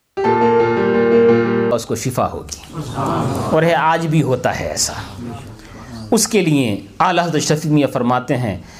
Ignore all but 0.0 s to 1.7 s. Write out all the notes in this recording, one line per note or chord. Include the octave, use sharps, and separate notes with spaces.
G4
A#2 A4
A#3
A#2
G3
A#2
A#3
A#2
G3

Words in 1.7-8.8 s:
اس کو شفا ہوگی۔ اور ہے، آج بھی ہوتا ہے ایسا۔ اس کے لیے اعلیٰ حضرت شفیع فرماتے ہیں،